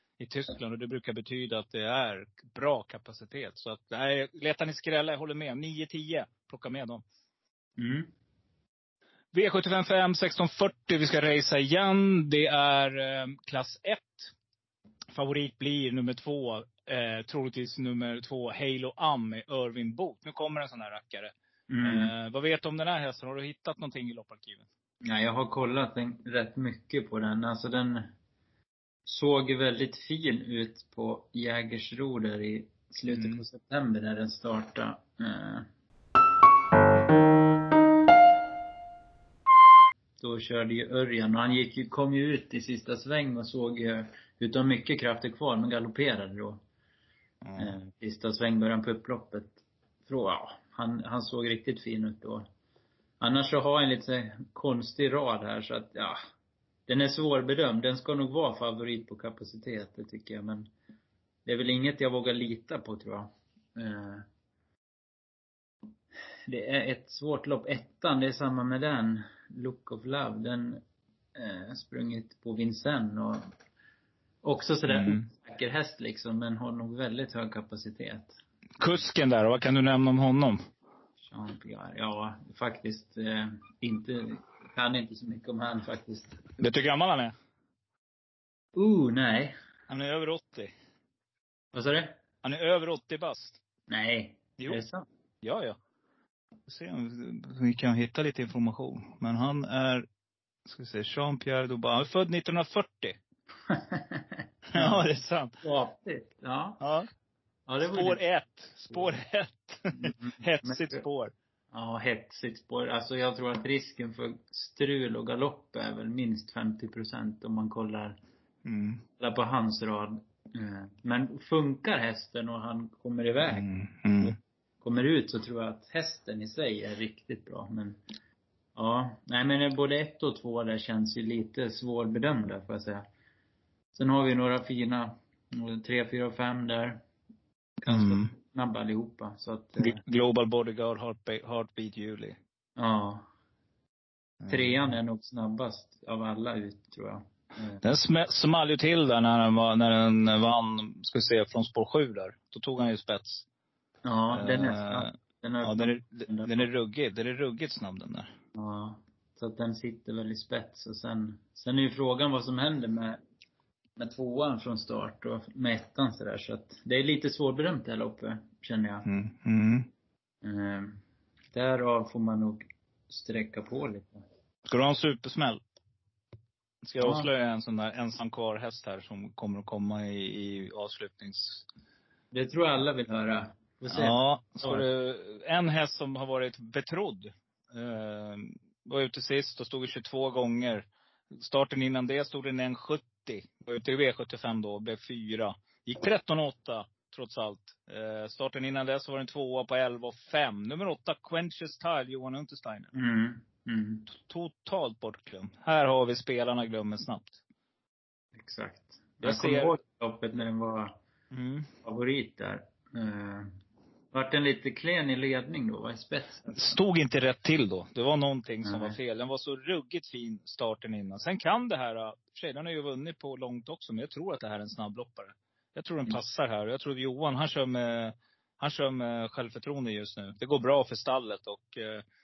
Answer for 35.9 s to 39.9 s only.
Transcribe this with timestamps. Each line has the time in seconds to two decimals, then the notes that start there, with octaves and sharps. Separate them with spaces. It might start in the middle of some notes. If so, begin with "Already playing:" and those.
36.15 E6
36.43 C#6
36.72 G1
37.09 D#3
37.72 D#4
38.08 F5
39.48 C6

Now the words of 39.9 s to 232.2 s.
då körde ju Örjan och han gick ju, kom ju ut i sista sväng och såg ju ut att ha mycket krafter kvar men galopperade då. Eh, sista sväng, på upploppet. Ja, han, han såg riktigt fin ut då. Annars så har jag en lite konstig rad här så att, ja. Den är svårbedömd. Den ska nog vara favorit på kapacitet, det tycker jag. Men det är väl inget jag vågar lita på tror jag. Eh, det är ett svårt lopp. Ettan, det är samma med den. Look of Love. Den eh, sprungit på Vincennes och också sådär Mm. osäker häst liksom, men har nog väldigt hög kapacitet. Kusken där, vad kan du nämna om honom? Jean-Pierre, ja faktiskt eh, inte, kan inte så mycket om han faktiskt. Vet du hur gammal han är? Uh, nej. Han är över 80. Vad sa du? Han är över 80 bast. Nej. Jo. Är det sant? Ja, ja. Vi se om vi kan hitta lite information. Men han är, ska vi se, Jean-Pierre Dubois. Han är född 1940. Ja, det är sant. Skapligt. Ja. Ja. ja det Spår ett. Spår ett. Mm. Hetsigt spår. Ja, hetsigt spår. Alltså jag tror att risken för strul och galopp är väl minst 50 procent om man kollar, Mm. kollar på hans rad. Eh, Men funkar hästen och han kommer iväg, Mm. Mm. kommer ut så tror jag att hästen i sig är riktigt bra. Men ja, nej men både ett och två där känns ju lite svårbedömda får jag säga. Sen har vi några fina, eh, tre, fyra, fem där. Ganska Mm. snabba allihopa. Så att, eh, Gl- Global Bodyguard, Heartbeat, Heartbeat Julie. ja. Mm. Trean är nog snabbast av alla ut tror jag. Eh, Den sm- small ju till där när den, var, när den vann, ska vi se, från spår sju där. Då tog han ju spets. Ja, den är Eh, snabb. Den är, Ja, den är, den är ruggig. Den är ruggigt snabb den där. Ja. Så att den sitter väl i spets och sen, sen är ju frågan vad som händer med, med tvåan från start och med ettan sådär. Så att det är lite svårbedömt det här loppet, känner jag. Mm. Mm. Eh, därav får man nog sträcka på lite. Ska du ha en supersmäll? Ska jag Ja. avslöja en sån där ensam kvar häst här som kommer att komma i, i avslutnings... Det tror jag alla vill höra. Ja, ska du, en häst som har varit betrodd. Eh, var ute sist och stod i 22 gånger. Starten innan det stod den 1,70. Var ute i V75 då, blev fyra. Gick 13,8 trots allt. Eh, starten innan dess var den tvåa på 11,5. Nummer åtta, Quenches Tile, Johan Untersteiner. Mm. Mm. Totalt bortglömd. Här har vi spelarna glömmer snabbt. Exakt. Jag Jag, ser- ihåg loppet när den var Mm. favorit där. Eh, vart den lite klen i ledning då, var i spetsen. Stod inte rätt till då. Det var någonting som Nej. var fel. Den var så ruggigt fin starten innan. Sen kan det här, sig, den har ju vunnit på långt också, men jag tror att det här är en snabbloppare. Jag tror den Mm. passar här. Jag tror Johan, han kör med, han kör med självförtroende just nu. Det går bra för stallet och eh,